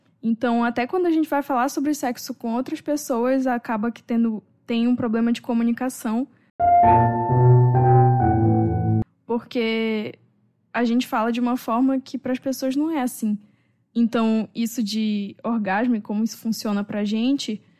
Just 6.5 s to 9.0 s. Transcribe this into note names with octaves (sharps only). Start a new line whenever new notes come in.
F5
A#2 A5
B2
B2 G5
A2 F#5
E3
A2